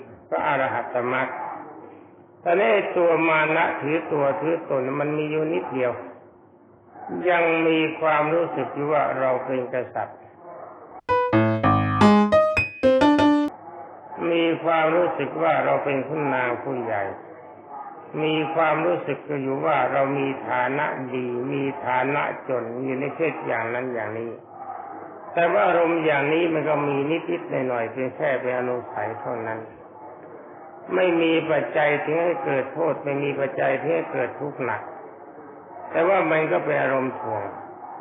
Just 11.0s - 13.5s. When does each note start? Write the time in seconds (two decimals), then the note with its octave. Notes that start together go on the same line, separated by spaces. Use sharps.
11.09 B4
11.33 A2
11.63 G#1
12.01 G#3
12.32 D#5
12.57 D#7
12.83 C4
13.01 D4
13.19 D4